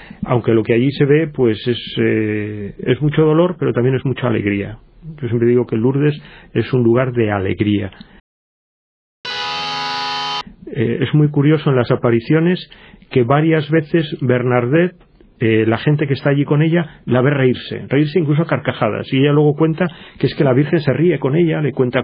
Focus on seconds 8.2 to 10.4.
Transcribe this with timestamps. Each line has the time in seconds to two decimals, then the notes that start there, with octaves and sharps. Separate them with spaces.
9.26 G#4 B4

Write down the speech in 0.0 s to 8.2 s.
Aunque lo que allí se ve, pues es, eh, es mucho dolor, pero también es mucha alegría. Yo siempre digo que Lourdes es un lugar de alegría.